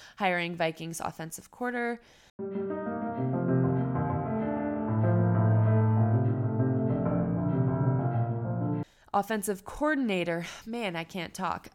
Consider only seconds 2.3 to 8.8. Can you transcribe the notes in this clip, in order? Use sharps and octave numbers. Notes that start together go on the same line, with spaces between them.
G3
G3
D#4
A#3
A#3
C3
F3
C3
D#2
A#3
D#2
D#2
A3
D4
D4
A3
A2
F3
A#3
A2
D#4
A3
A3
A#2
C3
D#3
A3
C3
A3
A#1
A#1
A#1
D2
C3
D2
C3
A#2
A#2
A#3
F3
D3